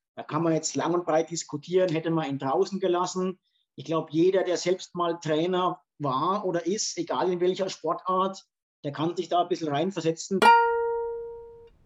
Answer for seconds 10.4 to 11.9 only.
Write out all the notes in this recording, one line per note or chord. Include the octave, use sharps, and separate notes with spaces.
A#4 A#5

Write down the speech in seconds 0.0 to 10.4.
Da kann man jetzt lang und breit diskutieren, hätte man ihn draußen gelassen. Ich glaube, jeder, der selbst mal Trainer war oder ist, egal in welcher Sportart, der kann sich da ein bisschen reinversetzen.